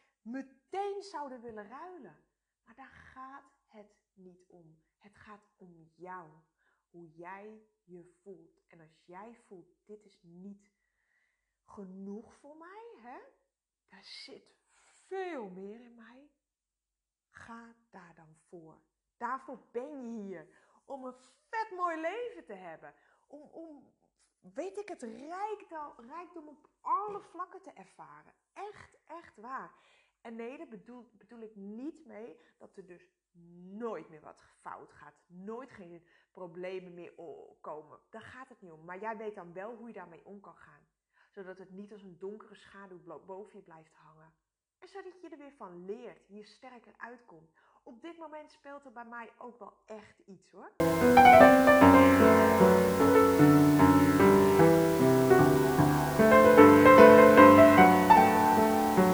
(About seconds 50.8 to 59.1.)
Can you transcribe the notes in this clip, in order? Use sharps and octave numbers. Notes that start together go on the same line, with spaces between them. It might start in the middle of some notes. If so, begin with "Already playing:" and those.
Already playing: F#2 E3 C5
B3
G5
F#5
E5
C4 D5
D5
F#2
C5
A3 B4
F#3 B4
F#2 A4
B4
A4
D3
F#2
G3
E3
C3
F#4
D2 G4
D2
A3
C5
B4
G2 A4
C5
A3 B4
C5
G2 C5
E5
F#3 F#5
A5
A3 G5
A3
F#3